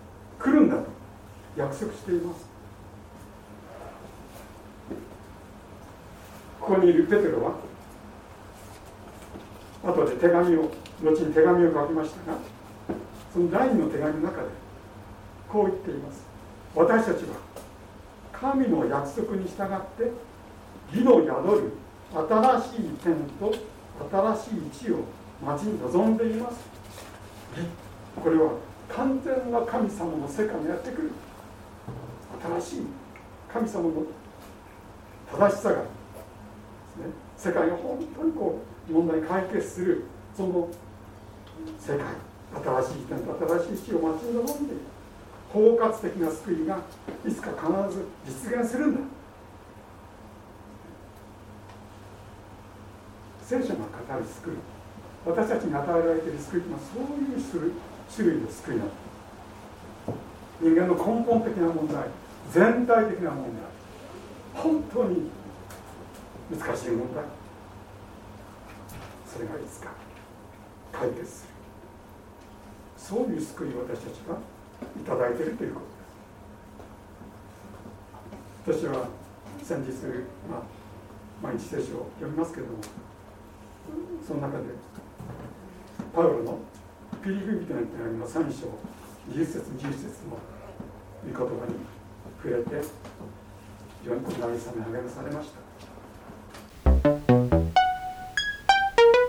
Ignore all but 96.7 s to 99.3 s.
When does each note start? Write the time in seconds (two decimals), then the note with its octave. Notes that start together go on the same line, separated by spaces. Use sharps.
96.86 C2
97.05 D3
97.29 B2
97.52 E2
97.76 F#5
98.37 G#6
98.69 G5
98.98 A#4
99.14 B4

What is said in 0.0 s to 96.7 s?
来るんだと約束しています。ここにいるペテロは後で手紙を後に手紙を書きましたがその第二の手紙の中でこう言っています。私たちは神の約束に従って義の宿る新しい天と新しい地を待ち望んでいます。これは完全な神様の世界にやってくる。新しい神様の正しさが、ね、世界を本当にこう問題解決するその世界新しい天と新しい地を待ち望んでいる包括的な救いがいつか必ず実現するんだ。聖書が語る救い。私たちに与えられている救いというのはそういう種類の救いなの。人間の根本的な問題全体的な問題。本当に難しい問題。それがいつか解決する。そういう救いを私たちがいただいているということです。私は先日、まあ、毎日聖書を読みますけれどもその中でパウロの ピリピリとの手紙の3章 20節11節の 御言葉に触れて非常に慰め励まされました